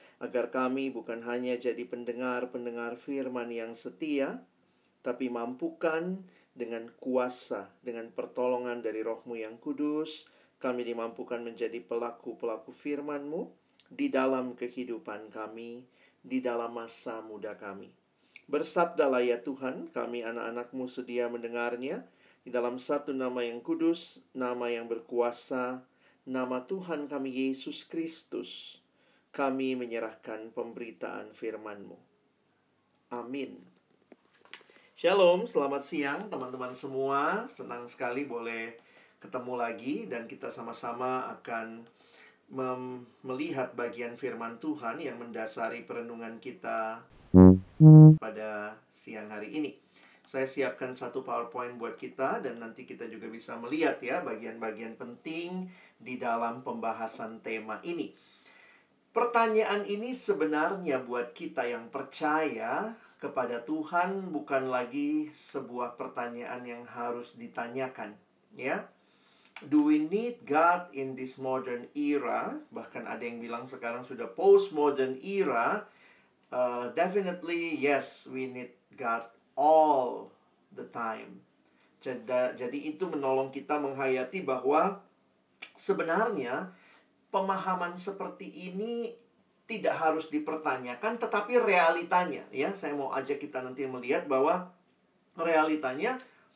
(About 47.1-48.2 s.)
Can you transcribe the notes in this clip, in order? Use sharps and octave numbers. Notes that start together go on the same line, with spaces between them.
F#2
D#3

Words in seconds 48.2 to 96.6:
pada siang hari ini. Saya siapkan satu PowerPoint buat kita dan nanti kita juga bisa melihat ya bagian-bagian penting di dalam pembahasan tema ini. Pertanyaan ini sebenarnya buat kita yang percaya kepada Tuhan bukan lagi sebuah pertanyaan yang harus ditanyakan, ya do we need God in this modern era? Bahkan ada yang bilang sekarang sudah postmodern era. Uh, definitely yes, we need God all the time. Jadi, jadi itu menolong kita menghayati bahwa sebenarnya pemahaman seperti ini tidak harus dipertanyakan, tetapi realitanya ya, saya mau ajak kita nanti melihat bahwa realitanya